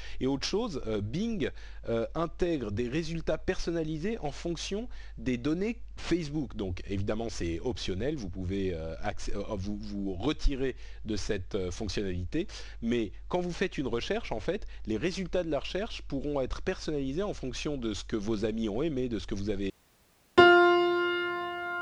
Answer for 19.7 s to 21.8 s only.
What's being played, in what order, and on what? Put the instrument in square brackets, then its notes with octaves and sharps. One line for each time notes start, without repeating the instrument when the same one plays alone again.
[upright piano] F4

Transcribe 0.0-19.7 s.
Et autre chose, Bing intègre des résultats personnalisés en fonction des données Facebook, donc évidemment c'est optionnel, vous pouvez euh, euh, vous, vous, retirer de cette euh, fonctionnalité, mais quand vous faites une recherche, en fait, les résultats de la recherche pourront être personnalisés en fonction de ce que vos amis ont aimé, de ce que vous avez